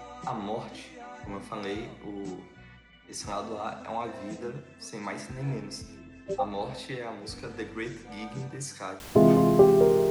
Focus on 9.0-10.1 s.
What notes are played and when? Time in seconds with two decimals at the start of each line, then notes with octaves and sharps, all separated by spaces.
9.15 C3 E3 G#3 F4
9.37 F4
9.59 G4
9.81 A#4